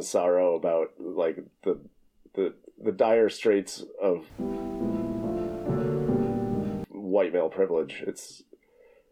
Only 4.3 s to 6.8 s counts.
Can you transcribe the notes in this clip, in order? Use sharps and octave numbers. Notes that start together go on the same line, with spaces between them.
G3 B3 E4
A#2 F3 G#3 B3 E4
F3 A3 D4 F4
D3 F#3 A#3 D4
A#2 G3 B3 D4
G2 D#3 G#3